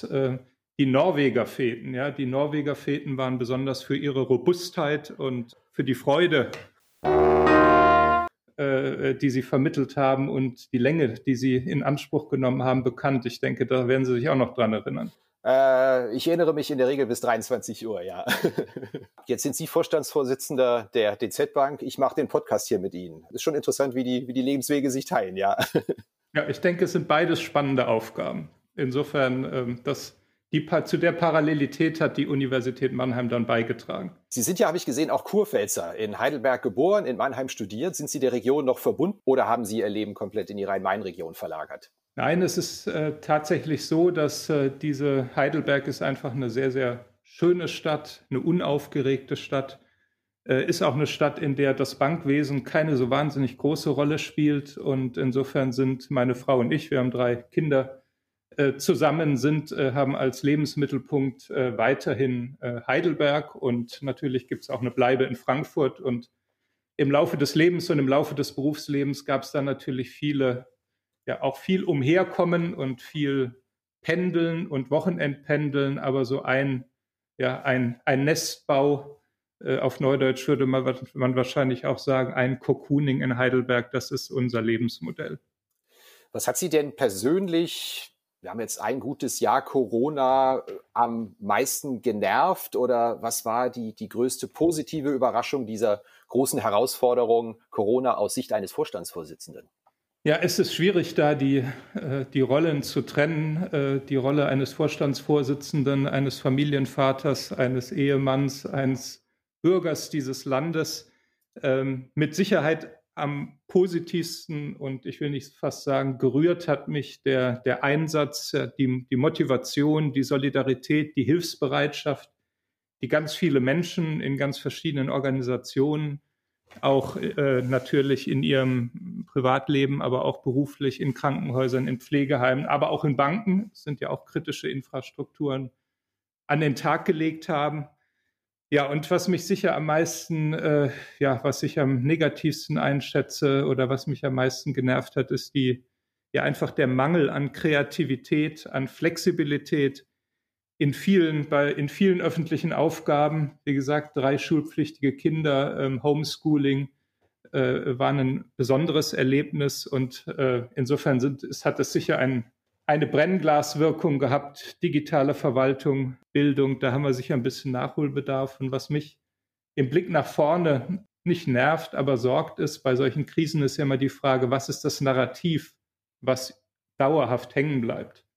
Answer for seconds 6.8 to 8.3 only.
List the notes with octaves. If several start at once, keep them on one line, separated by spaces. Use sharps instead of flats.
D#2 F#4
D#4 F4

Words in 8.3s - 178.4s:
äh, die sie vermittelt haben und die Länge, die sie in Anspruch genommen haben, bekannt. Ich denke, da werden Sie sich auch noch dran erinnern. Äh, ich erinnere mich in der Regel bis 23 Uhr, ja. Jetzt sind Sie Vorstandsvorsitzender der DZ Bank. Ich mache den Podcast hier mit Ihnen. Ist schon interessant, wie die, wie die Lebenswege sich teilen, ja. Ja, ich denke, es sind beides spannende Aufgaben. Insofern, ähm, das die, zu der Parallelität hat die Universität Mannheim dann beigetragen. Sie sind ja, habe ich gesehen, auch Kurpfälzer, in Heidelberg geboren, in Mannheim studiert. Sind Sie der Region noch verbunden oder haben Sie Ihr Leben komplett in die Rhein-Main-Region verlagert? Nein, es ist äh, tatsächlich so, dass äh, diese Heidelberg ist einfach eine sehr, sehr schöne Stadt, eine unaufgeregte Stadt. Äh, ist auch eine Stadt, in der das Bankwesen keine so wahnsinnig große Rolle spielt. Und insofern sind meine Frau und ich, wir haben drei Kinder, zusammen sind, äh, haben als Lebensmittelpunkt äh, weiterhin äh, Heidelberg. Und natürlich gibt es auch eine Bleibe in Frankfurt. Und im Laufe des Lebens und im Laufe des Berufslebens gab es dann natürlich viele, ja auch viel Umherkommen und viel Pendeln und Wochenendpendeln, aber so ein, ja, ein, ein Nestbau, äh, auf Neudeutsch würde man wahrscheinlich auch sagen, ein Cocooning in Heidelberg, das ist unser Lebensmodell. Was hat Sie denn persönlich wir haben jetzt ein gutes Jahr Corona äh, am meisten genervt oder was war die, die größte positive Überraschung dieser großen Herausforderung Corona aus Sicht eines Vorstandsvorsitzenden? Ja, es ist schwierig, da die, äh, die Rollen zu trennen. Äh, die Rolle eines Vorstandsvorsitzenden, eines Familienvaters, eines Ehemanns, eines Bürgers dieses Landes. Ähm, mit Sicherheit am positivsten und ich will nicht fast sagen, gerührt hat mich der, der Einsatz, die, die Motivation, die Solidarität, die Hilfsbereitschaft, die ganz viele Menschen in ganz verschiedenen Organisationen auch äh, natürlich in ihrem Privatleben, aber auch beruflich in Krankenhäusern, in Pflegeheimen, aber auch in Banken, sind ja auch kritische Infrastrukturen, an den Tag gelegt haben. Ja, und was mich sicher am meisten, äh, ja, was ich am negativsten einschätze oder was mich am meisten genervt hat, ist die, ja, einfach der Mangel an Kreativität, an Flexibilität in vielen, bei, in vielen öffentlichen Aufgaben. Wie gesagt, drei schulpflichtige Kinder, ähm, Homeschooling, äh, war ein besonderes Erlebnis und äh, insofern sind, es hat es sicher ein eine Brennglaswirkung gehabt, digitale Verwaltung, Bildung, da haben wir sicher ein bisschen Nachholbedarf. Und was mich im Blick nach vorne nicht nervt, aber sorgt ist, bei solchen Krisen ist ja immer die Frage, was ist das Narrativ, was dauerhaft hängen bleibt.